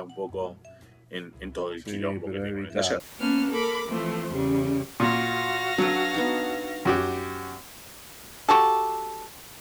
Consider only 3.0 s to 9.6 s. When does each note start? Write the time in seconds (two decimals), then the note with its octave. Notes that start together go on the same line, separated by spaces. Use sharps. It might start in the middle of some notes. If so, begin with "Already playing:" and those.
3.18 A#3 B3 C#4 A5 F6
3.50 A4 A#4 B5 D6
3.86 E3 F3 A3 C4
4.32 E2 C#3 G3
5.00 A#2 F#4 F5 A#6
5.78 F#3 D4 A4 B4
6.14 B3 D4 D#4
6.85 F#2 F#4 G4
8.49 F#4 G4 A4